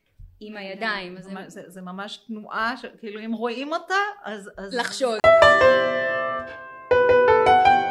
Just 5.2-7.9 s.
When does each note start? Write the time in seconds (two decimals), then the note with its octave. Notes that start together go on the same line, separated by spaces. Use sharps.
5.24 E5
5.42 D5
5.61 C5
6.91 B4
7.09 B4
7.28 A4
7.46 F#5
7.65 G5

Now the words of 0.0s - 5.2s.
עם הידיים. זה, הם... זה, זה ממש תנועה כאילו אם רואים אותה אז, אז לחשוד.